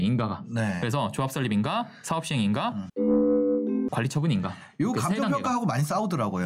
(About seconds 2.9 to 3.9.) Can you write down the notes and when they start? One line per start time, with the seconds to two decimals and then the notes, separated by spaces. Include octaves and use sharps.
2.96 A3 D4 G4 B4
3.67 A3 C4 G4